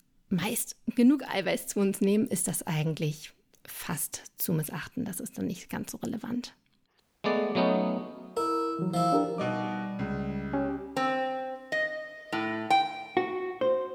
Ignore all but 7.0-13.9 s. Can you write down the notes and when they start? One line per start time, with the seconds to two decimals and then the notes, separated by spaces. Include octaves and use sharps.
7.24 G#3 A3 B3 D5
7.55 F#3 A3 B3 C#4 D#4
8.37 E4 A#4
8.79 E3 F#3
8.94 E3 F3 E4
9.12 D4 G4 A#4
9.38 B2 G3 D#4 D6
9.99 C#2
10.53 C#4 G4
10.97 C4
11.72 D#5
12.32 A2
12.70 G5
13.17 F#4
13.61 C5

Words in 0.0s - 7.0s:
meist genug Eiweiß zu uns nehmen, ist das eigentlich fast zu missachten. Das ist dann nicht ganz so relevant.